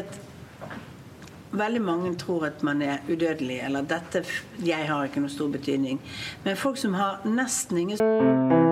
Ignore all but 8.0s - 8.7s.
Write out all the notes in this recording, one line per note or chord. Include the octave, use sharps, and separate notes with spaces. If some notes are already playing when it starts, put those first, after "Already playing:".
Already playing: A3
C3
E3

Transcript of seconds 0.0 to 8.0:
at Veldig mange tror at man er udødelig, eller dette Jeg har ikke noe stor betydning. Men folk som har nesten ingen